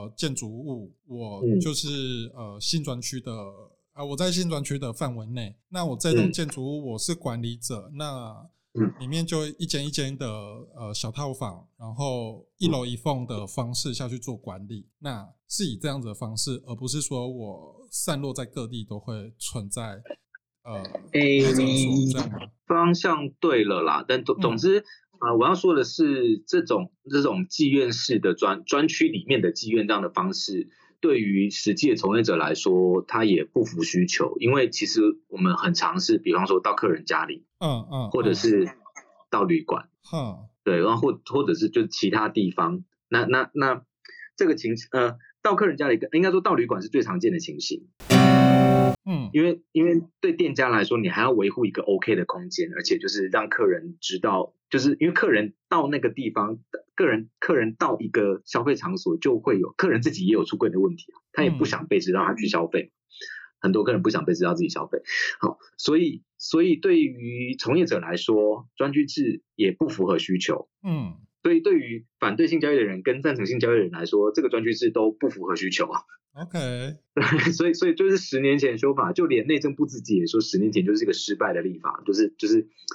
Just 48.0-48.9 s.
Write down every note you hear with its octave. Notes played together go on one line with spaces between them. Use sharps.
A2 C3 F#3 G3 C4 F#4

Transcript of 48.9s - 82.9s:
嗯因为因为对店家来说，你还要维护一个 OK 的空间，而且就是让客人知道，就是因为客人到那个地方，客人客人到一个消费场所就会有客人自己也有出柜的问题啊，他也不想被知道他去消费，很多客人不想被知道自己消费，好，所以所以对于从业者来说，专区制也不符合需求。嗯所以对于反对性交易的人跟赞成性交易的人来说，这个专区制都不符合需求啊。OK，所以，所以就是十年前修法，就连内政部自己也说，十年前就是一个失败的立法，就是就是